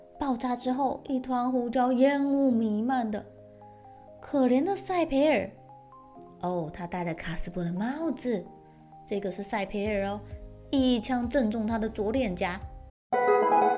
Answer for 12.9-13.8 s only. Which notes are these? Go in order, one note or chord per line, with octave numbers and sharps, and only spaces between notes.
B4 F#5
G#4
E4 B5
G#5
B4 F#5